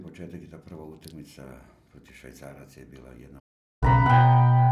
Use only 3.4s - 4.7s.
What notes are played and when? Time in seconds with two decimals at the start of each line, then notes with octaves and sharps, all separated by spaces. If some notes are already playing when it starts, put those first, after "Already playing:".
3.83 B1 C#3 B4 A#5 B5
4.06 B2 F#5 G5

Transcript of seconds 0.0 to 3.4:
početak i ta prva utakmica protiv švajcaraca je bila jedna